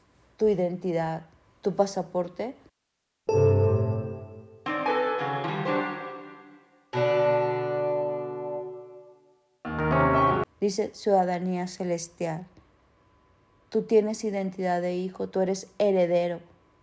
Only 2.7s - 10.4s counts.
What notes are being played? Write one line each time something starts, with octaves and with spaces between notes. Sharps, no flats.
G2 C3 A4
A2
C4 D#4 D5
A4 B4 G#5
C#3 F#3 G#4
F3 G3
F#3 D4 G4 C5
B2 D3 D4
D#2
D#3 A#4
C3 C#4
E5 G5 C#6
F#3 G#3 F#4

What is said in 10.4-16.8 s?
dice ciudadanía celestial. Tú tienes identidad de hijo, tú eres heredero